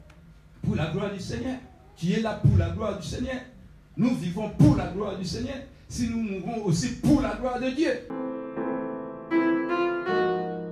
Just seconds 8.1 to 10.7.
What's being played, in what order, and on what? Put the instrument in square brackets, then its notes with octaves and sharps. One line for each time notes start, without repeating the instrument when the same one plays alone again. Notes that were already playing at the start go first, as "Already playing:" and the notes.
Already playing: [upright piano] E3 A3 C4
E3 A3 C4
[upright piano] E3 A3 C4 [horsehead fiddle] E4
[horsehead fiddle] F4
[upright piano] G#2 F3 A#3 D#4 [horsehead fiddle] F#4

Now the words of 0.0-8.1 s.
Pour la gloire du Seigneur. Tu es là pour la gloire du Seigneur. Nous vivons pour la gloire du Seigneur. Si nous mourons aussi pour la gloire de Dieu.